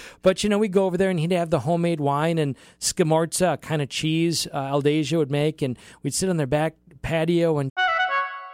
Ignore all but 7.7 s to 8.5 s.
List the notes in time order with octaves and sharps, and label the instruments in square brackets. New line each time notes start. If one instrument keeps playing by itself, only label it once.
[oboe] F#5
E5
F#5
C#5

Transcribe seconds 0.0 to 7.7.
But you know, we'd go over there and he'd have the homemade wine and scamorza kind of cheese uh, Aldasia would make, and we'd sit on their back patio and